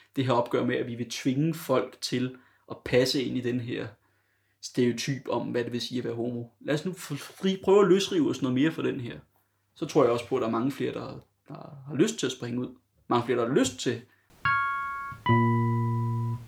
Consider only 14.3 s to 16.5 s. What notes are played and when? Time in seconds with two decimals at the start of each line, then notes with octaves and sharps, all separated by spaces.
14.45 C#6 F6 G#6
15.26 A#2 B5